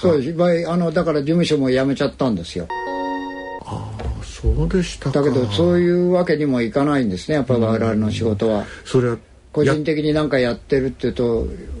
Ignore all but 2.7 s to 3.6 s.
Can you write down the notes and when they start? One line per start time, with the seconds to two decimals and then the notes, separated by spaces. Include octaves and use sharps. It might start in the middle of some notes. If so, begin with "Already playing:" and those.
Already playing: F#4 A#4 B4 A#5
2.87 C#4